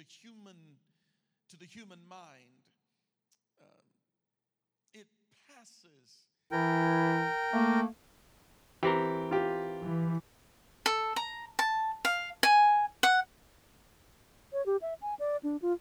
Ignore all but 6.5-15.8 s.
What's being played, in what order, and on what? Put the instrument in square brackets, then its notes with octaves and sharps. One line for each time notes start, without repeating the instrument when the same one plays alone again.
[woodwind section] E3 E4 [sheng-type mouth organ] A#4 G5
[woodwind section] A3 A#3
[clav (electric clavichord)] E3 C4 A#4 [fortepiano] G4
[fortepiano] F4 G4
[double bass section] E3
[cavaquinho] A4
A#5
A5
F5
G#5
F#5
[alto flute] C#5
G4
E5
G#5
D5
D4
F4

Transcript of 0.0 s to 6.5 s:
human to the human mind. Uh, it passes